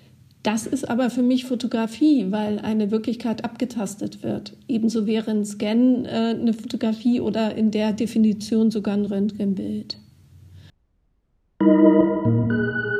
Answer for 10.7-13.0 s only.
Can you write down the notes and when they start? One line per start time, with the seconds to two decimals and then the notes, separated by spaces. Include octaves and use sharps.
11.61 G3 D#4 E4 A#4 D#5 B5
12.25 A#2 A#3
12.50 G#4 F#6